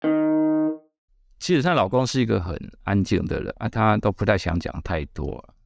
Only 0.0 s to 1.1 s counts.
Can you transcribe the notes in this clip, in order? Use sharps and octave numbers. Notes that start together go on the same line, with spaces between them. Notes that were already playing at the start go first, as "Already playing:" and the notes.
D#3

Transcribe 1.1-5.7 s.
其实她老公是一个很安静的人啊，他都不太想讲太多，